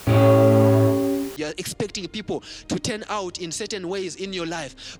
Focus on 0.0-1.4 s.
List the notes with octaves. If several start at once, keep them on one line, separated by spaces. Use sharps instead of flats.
A2 C#4 G4 C#5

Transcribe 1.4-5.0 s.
You are expecting people to turn out in certain ways in your life.